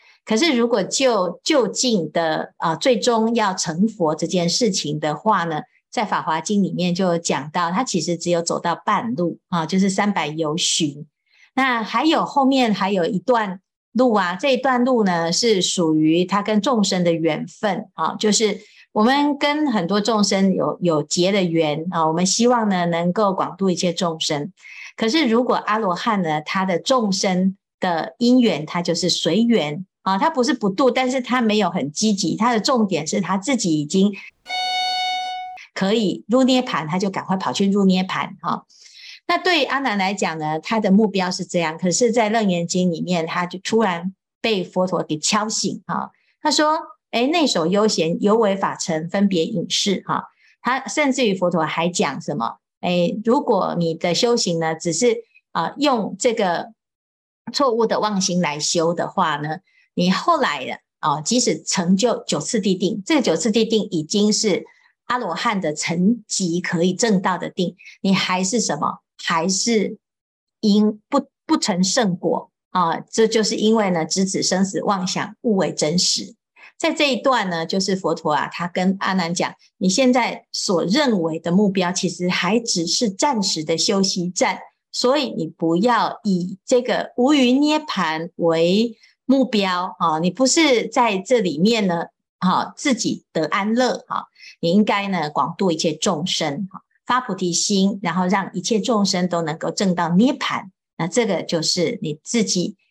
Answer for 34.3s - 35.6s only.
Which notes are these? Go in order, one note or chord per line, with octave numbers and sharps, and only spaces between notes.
F#5